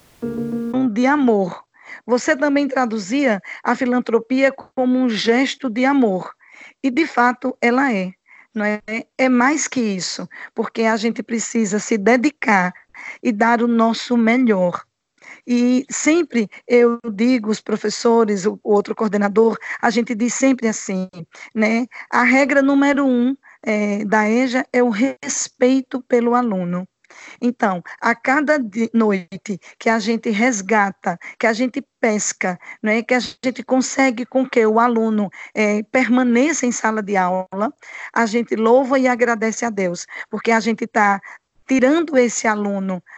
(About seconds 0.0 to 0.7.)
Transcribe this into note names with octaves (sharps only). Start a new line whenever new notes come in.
D2 A#3
D3 A#3
A#3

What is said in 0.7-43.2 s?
de amor. Você também traduzia a filantropia como um gesto de amor, e de fato ela é. Não é? é mais que isso, porque a gente precisa se dedicar e dar o nosso melhor. E sempre eu digo, os professores, o outro coordenador, a gente diz sempre assim, né? A regra número um é, da EJA é o respeito pelo aluno. Então, a cada noite que a gente resgata, que a gente pesca, né, que a gente consegue com que o aluno é, permaneça em sala de aula, a gente louva e agradece a Deus, porque a gente está tirando esse aluno